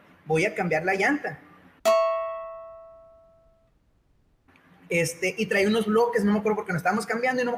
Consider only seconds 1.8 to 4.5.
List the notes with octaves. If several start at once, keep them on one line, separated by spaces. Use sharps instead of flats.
E5 A#5 C#6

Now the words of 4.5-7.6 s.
Este, y traía unos bloques, no me acuerdo porque nos estábamos cambiando y no me